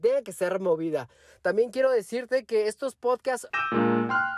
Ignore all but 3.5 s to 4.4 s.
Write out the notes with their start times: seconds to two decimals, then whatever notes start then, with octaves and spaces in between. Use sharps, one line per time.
3.53 D6 E6 G6 A#6 D#7 E7
3.72 A#2 G#3 A#3 D4
4.09 G5 C6 F6 F#6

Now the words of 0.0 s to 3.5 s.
tenga que ser movida. También quiero decirte que estos podcasts